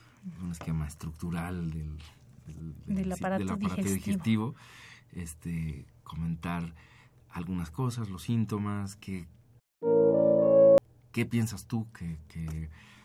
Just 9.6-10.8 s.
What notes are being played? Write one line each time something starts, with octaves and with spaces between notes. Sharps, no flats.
A2 E3 A3 C#4 A#4
D5
C#5